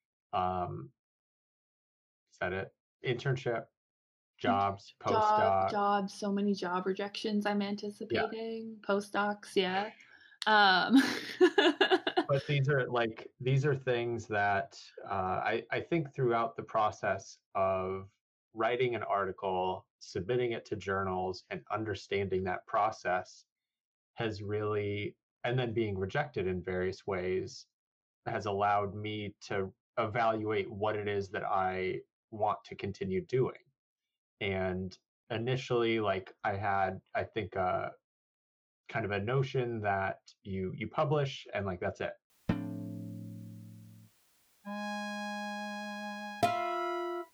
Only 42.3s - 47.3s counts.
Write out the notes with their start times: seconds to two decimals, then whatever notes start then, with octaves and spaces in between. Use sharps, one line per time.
42.49 A2 F3 C4 D4
44.67 G#3 G#5
46.43 F4 E5 F5 B5